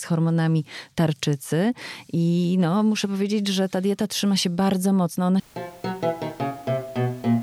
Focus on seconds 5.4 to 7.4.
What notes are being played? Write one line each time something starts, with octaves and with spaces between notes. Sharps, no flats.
F3
F#3
E3
D#3
C#3
C3
B2
A#2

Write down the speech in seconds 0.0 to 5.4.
hormonami tarczycy. I no, muszę powiedzieć, że ta dieta trzyma się bardzo mocno. Ona